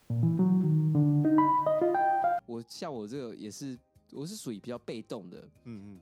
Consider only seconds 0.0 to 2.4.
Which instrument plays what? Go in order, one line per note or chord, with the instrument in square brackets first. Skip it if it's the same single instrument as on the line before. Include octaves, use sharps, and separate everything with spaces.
[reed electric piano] A#2
E3
F#3
D#3
D3
D#4
B5
D#5
F4
G5
F5